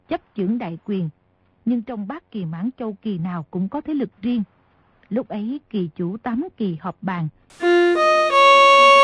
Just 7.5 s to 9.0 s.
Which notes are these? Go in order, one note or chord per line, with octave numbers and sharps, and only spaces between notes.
F4
D#5
C#5